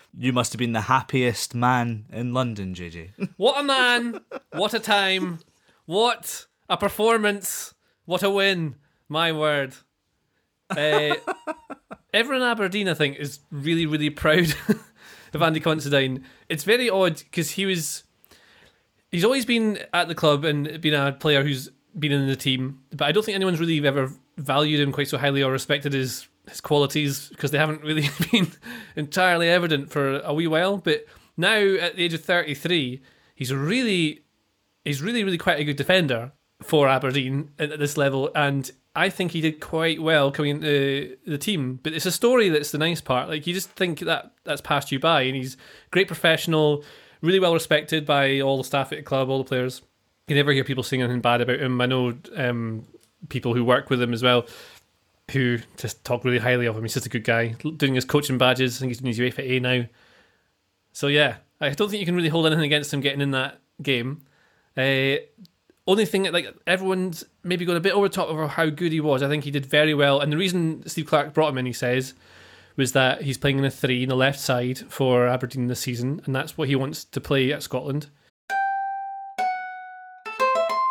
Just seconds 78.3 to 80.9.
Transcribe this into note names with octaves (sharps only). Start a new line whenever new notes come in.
G5
F#5
A4
C5
E5
C6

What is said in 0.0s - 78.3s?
you must have been the happiest man in London, JJ. What a man! What a time! What a performance! What a win! My word. Uh, everyone in Aberdeen, I think, is really, really proud of Andy Considine. It's very odd because he was. He's always been at the club and been a player who's been in the team, but I don't think anyone's really ever valued him quite so highly or respected his his qualities because they haven't really been entirely evident for a wee while. But now, at the age of thirty three, he's really he's really, really quite a good defender for Aberdeen at this level, and I think he did quite well coming into the team. But it's a story that's the nice part. Like you just think that that's passed you by, and he's great professional, really well respected by all the staff at the club, all the players. You never hear people saying anything bad about him. I know um, people who work with him as well who just talk really highly of him. He's just a good guy. Doing his coaching badges, I think he's doing his UEFA A now. So yeah, I don't think you can really hold anything against him getting in that game. Uh, only thing that like everyone's maybe going a bit over top over how good he was. I think he did very well, and the reason Steve Clarke brought him in, he says, was that he's playing in a three in the left side for Aberdeen this season, and that's what he wants to play at Scotland.